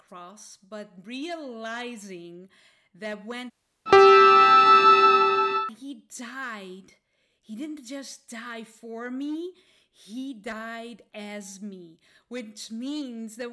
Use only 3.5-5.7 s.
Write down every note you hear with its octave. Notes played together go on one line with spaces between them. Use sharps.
G4 A5 E6